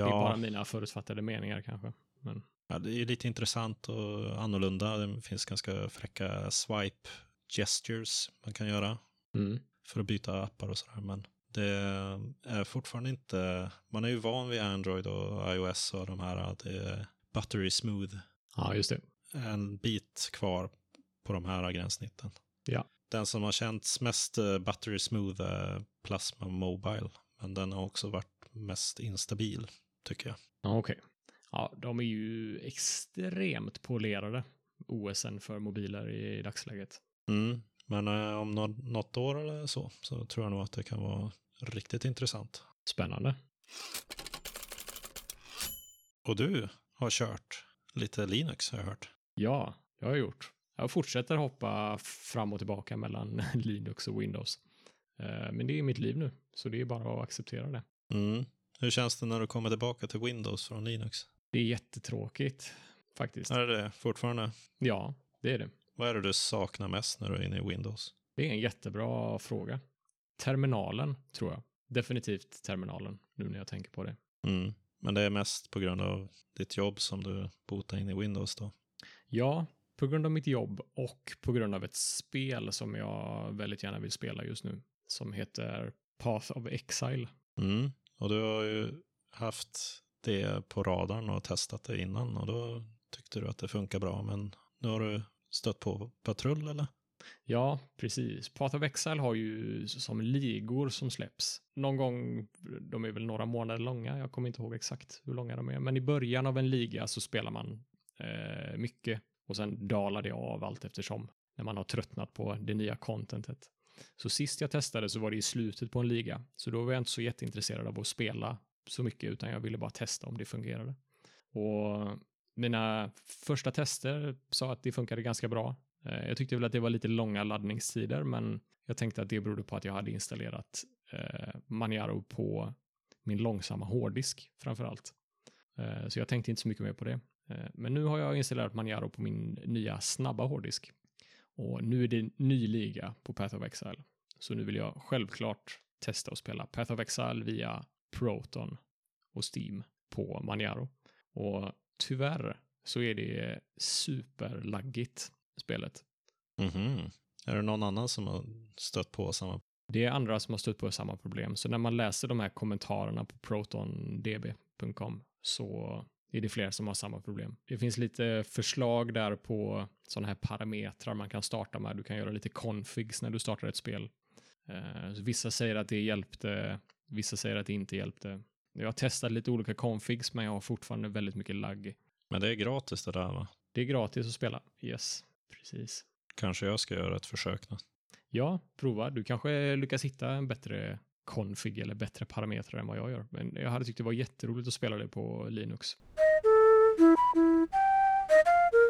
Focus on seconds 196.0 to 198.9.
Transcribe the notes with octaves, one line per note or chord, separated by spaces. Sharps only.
D#5
A4
E4
B5
E4
G5
D#5
F5
A#4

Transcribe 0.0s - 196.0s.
Det är bara mina förutfattade meningar kanske. Men... Ja, det är lite intressant och annorlunda. Det finns ganska fräcka swipe gestures man kan göra mm. för att byta appar och sådär. Men det är fortfarande inte... Man är ju van vid Android och iOS och de här. Att det är buttery smooth. Ja, just det. En bit kvar på de här gränssnitten. Ja. Den som har känts mest eh, buttery smooth är Plasma Mobile. Men den har också varit mest instabil, tycker jag. Ja, okej. Okay. Ja, de är ju extremt polerade, OSen för mobiler i dagsläget. Mm. Men eh, om nå något år eller så, så tror jag nog att det kan vara riktigt intressant. Spännande. Och du har kört lite Linux har jag hört. Ja, jag har gjort. Jag fortsätter hoppa fram och tillbaka mellan Linux och Windows. Eh, Men det är mitt liv nu, så det är bara att acceptera det. Mm. Hur känns det när du kommer tillbaka till Windows från Linux? Det är jättetråkigt, faktiskt. Är det det fortfarande? Ja, det är det. Vad är det du saknar mest när du är inne i Windows? Det är en jättebra fråga. Terminalen, tror jag. Definitivt terminalen, nu när jag tänker på det. Mm. Men det är mest på grund av ditt jobb som du botar in i Windows då? Ja, på grund av mitt jobb och på grund av ett spel som jag väldigt gärna vill spela just nu. Som heter Path of Exile. Mm. Och du har ju haft det på radarn och testat det innan och då tyckte du att det funkar bra. Men nu har du stött på patrull eller? Ja, precis. Path of Exile har ju som ligor som släpps. Någon gång, de är väl några månader långa, jag kommer inte ihåg exakt hur långa de är, men i början av en liga så spelar man eh, mycket och sen dalar det av allt eftersom när man har tröttnat på det nya contentet. Så sist jag testade så var det i slutet på en liga, så då var jag inte så jätteintresserad av att spela så mycket, utan jag ville bara testa om det fungerade. Och mina första tester sa att det funkade ganska bra. Eh, jag tyckte väl att det var lite långa laddningstider, men jag tänkte att det berodde på att jag hade installerat eh, Manjaro på min långsamma hårddisk framför allt. Eh, så jag tänkte inte så mycket mer på det. Men nu har jag installerat Manjaro på min nya snabba hårddisk. Och nu är det ny liga på Path of Exile. Så nu vill jag självklart testa att spela Path of Exile via Proton och Steam på Maniaro. Och tyvärr så är det superlaggigt, spelet. Mhm. Är det någon annan som har stött på samma? Det är andra som har stött på samma problem. Så när man läser de här kommentarerna på protondb.com så är det fler som har samma problem. Det finns lite förslag där på sådana här parametrar man kan starta med. Du kan göra lite configs när du startar ett spel. Eh, Vissa säger att det hjälpte, vissa säger att det inte hjälpte. Jag har testat lite olika configs, men jag har fortfarande väldigt mycket lagg. Men det är gratis det där va? Det är gratis att spela. Yes, precis. Kanske jag ska göra ett försök då. Ja, prova. Du kanske lyckas hitta en bättre config eller bättre parametrar än vad jag gör. Men jag hade tyckt det var jätteroligt att spela det på Linux.